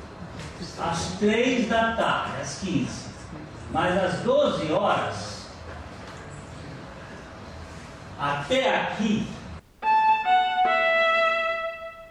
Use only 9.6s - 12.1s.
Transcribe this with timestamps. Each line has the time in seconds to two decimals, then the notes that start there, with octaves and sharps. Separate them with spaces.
9.84 A5
10.25 F#5
10.66 E5